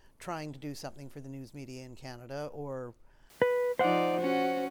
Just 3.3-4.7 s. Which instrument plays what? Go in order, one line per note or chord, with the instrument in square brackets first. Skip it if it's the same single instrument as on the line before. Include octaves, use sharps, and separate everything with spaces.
[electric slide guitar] B4
[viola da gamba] F3 D#4 D5 [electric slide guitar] C5 F#5
[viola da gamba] C#4 F#4